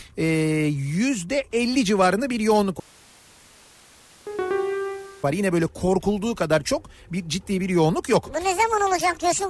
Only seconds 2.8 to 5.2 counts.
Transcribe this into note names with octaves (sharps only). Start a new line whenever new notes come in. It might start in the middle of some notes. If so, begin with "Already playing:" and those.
G#4
F#4
G4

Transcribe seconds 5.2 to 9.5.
var. Yine böyle korkulduğu kadar çok bir ciddi bir yoğunluk yok. Bu ne zaman olacak diyorsun